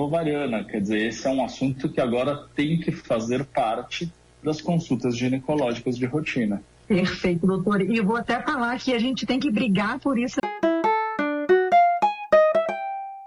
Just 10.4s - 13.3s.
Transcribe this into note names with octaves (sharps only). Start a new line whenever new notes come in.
G#4
E4
A4
D4
F#4
F5
G#5
D#5
E5
G5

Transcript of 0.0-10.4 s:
ovariana. Quer dizer, esse é um assunto que agora tem que fazer parte das consultas ginecológicas de rotina. Perfeito, doutor. E eu vou até falar que a gente tem que brigar por isso